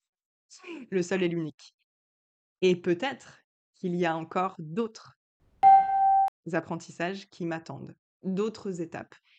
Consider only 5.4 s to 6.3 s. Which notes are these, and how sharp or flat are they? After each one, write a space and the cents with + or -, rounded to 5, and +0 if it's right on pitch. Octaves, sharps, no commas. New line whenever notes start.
G5 -10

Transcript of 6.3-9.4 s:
apprentissages qui m'attendent, d'autres étapes.